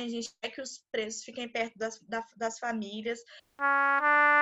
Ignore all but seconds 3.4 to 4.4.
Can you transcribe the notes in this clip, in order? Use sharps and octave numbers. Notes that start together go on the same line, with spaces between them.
C#4
D4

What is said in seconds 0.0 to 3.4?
A gente quer que os presos fiquem perto das, das famílias.